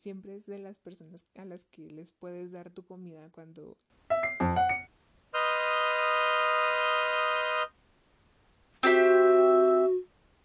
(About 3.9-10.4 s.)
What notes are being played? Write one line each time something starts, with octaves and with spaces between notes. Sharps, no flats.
E5
C7
F2
F#5
C#7
B4 D#5 C6 D#6 F6 G6
C4 F#4 G4 E5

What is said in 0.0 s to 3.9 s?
siempre es de las personas a las que les puedes dar tu comida cuando